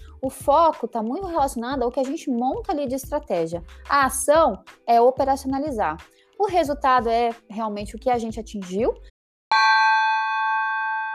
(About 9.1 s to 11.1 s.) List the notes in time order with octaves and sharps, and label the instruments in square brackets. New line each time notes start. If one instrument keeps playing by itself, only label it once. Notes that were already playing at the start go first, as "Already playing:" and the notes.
[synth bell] A5 [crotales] C#6 G6 B6